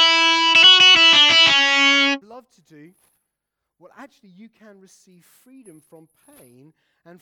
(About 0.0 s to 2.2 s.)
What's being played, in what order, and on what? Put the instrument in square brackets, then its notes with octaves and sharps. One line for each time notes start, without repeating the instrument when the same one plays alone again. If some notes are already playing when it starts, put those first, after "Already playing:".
Already playing: [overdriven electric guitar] E4
E4
F#4
F#4
E4
D4
E4
C#4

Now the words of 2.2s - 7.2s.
loved to do. Well, actually, you can receive freedom from pain and